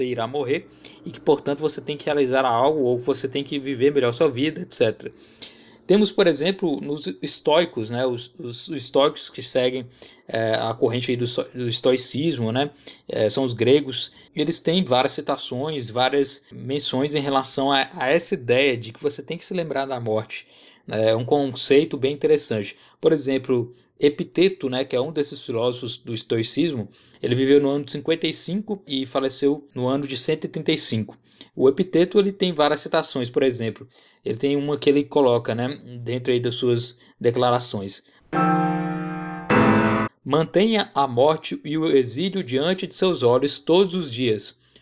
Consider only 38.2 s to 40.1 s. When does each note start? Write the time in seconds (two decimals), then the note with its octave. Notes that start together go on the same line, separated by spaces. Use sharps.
38.33 D#3 F3 G5 E6
39.50 G#1 A2 C3 G#3 B4 E7